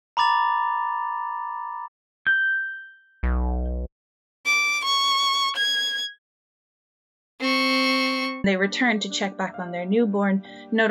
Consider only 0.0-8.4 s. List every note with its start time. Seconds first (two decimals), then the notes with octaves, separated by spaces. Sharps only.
0.17 A#5 B5 D6 A6 F7
2.27 G6
3.23 B1
4.45 D6
4.84 C#6
5.56 G#6
7.41 C4 C#6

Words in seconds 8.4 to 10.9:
they returned to check back on their newborn, not